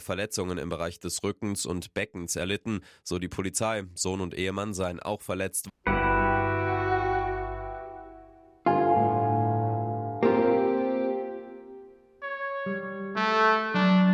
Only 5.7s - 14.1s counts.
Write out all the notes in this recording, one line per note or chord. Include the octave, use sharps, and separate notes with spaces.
G1 E4 F#4 G4 B4 F#5
G2 D3 F4 F5 G#5
A2
A#3 C4 F4 G4
C#5
G3
A3 A4
F#3 D4 D5 A#5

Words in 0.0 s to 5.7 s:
Verletzungen im Bereich des Rückens und Beckens erlitten, so die Polizei. Sohn und Ehemann seien auch verletzt